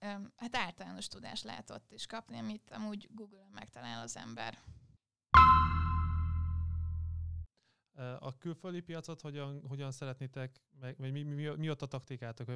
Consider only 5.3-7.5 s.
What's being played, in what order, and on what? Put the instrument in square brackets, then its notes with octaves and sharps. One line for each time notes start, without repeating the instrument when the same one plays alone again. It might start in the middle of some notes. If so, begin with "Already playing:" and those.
[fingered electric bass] E1 D#2 [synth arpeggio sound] C6 E6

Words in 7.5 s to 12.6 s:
A külföldi piacot hogyan, hogyan szeretnétek, vagy mi, mi, mi, mi ott a taktikátok, vagy